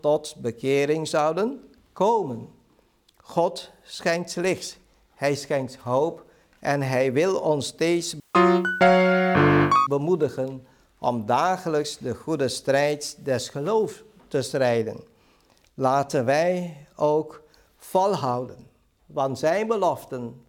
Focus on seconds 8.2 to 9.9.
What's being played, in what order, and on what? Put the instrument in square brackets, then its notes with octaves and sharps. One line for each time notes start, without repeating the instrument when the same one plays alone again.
[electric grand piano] F#3 F4 C6 D#6
F#6
F#3 C#5 F5 F#5
G1 D3 F4
C#6 D#6